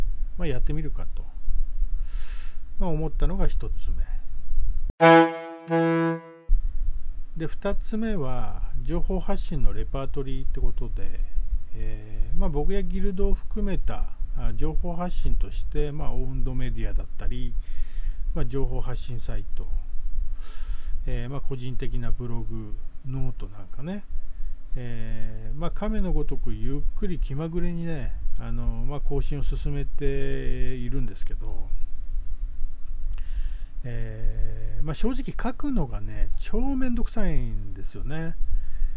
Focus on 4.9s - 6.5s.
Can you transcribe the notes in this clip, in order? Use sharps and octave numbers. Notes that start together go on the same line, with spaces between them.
E3
E3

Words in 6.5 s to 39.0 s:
で2つ目は情報発信のレパートリーってことで、えー、ま、僕やギルドを含めた情報発信として、まあ、オウンドメディアだったりま、情報発信サイト、えー、まあ、個人的なブログ、ノートなんかね、えー、まあ、亀のごとくゆっくり気まぐれにね、あのまあ、更新を進めているんですけど、えー、まあ、正直書くのがね、超めんどくさいんですよね。